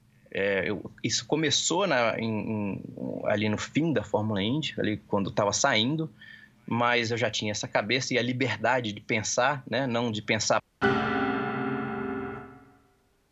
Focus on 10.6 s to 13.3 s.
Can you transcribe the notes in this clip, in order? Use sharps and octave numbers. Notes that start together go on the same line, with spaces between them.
F#1 C2 A2 G4 F#6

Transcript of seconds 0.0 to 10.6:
é, eu, isso começou na, em, em, ali no fim da Fórmula Indy, ali quando estava saindo, mas eu já tinha essa cabeça e a liberdade de pensar, né, não de pensar